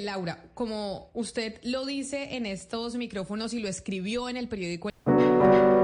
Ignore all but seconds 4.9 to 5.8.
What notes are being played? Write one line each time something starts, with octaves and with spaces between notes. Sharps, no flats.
D3 F#3 B3 F#4
G3 B3 F#4 C#5